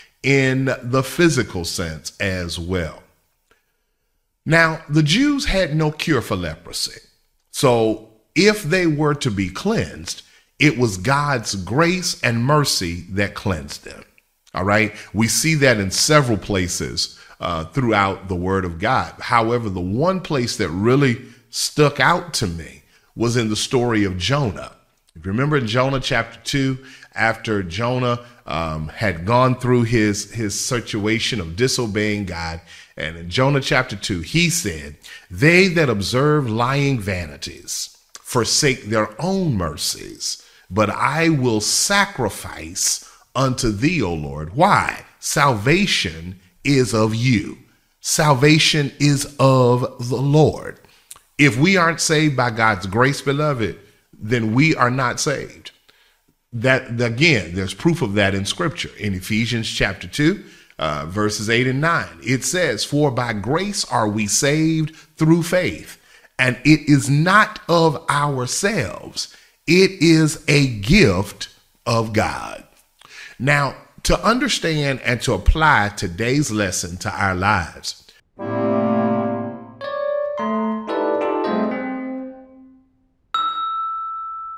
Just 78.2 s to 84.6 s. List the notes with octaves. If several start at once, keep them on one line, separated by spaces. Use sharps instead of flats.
A2 C3 G3 A#3 E4
C#5 D5
A3 A#5 C6
D#4 E4 G4 A4 B4 D5
D#4 F4 G4 A4
G3 A3 C4 G#4 C5 D#5
C4
E6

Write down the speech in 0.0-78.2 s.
in the physical sense as well. Now, the Jews had no cure for leprosy. So, if they were to be cleansed, it was God's grace and mercy that cleansed them. All right. We see that in several places uh, throughout the Word of God. However, the one place that really stuck out to me was in the story of Jonah. If you remember in Jonah chapter 2, after Jonah um, had gone through his, his situation of disobeying God, and in Jonah chapter 2, he said, They that observe lying vanities forsake their own mercies, but I will sacrifice unto thee, O Lord. Why? Salvation is of you. Salvation is of the Lord. If we aren't saved by God's grace, beloved, then we are not saved. That again, there's proof of that in Scripture in Ephesians chapter two, uh, verses eight and nine. It says, "For by grace are we saved through faith, and it is not of ourselves; it is a gift of God." Now, to understand and to apply today's lesson to our lives,